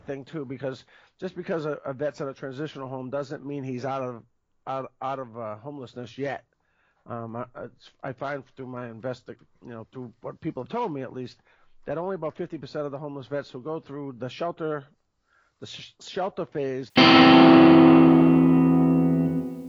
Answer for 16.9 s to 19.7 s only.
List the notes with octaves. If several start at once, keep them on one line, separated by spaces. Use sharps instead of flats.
E2 B3 C4 E4 F#4 G5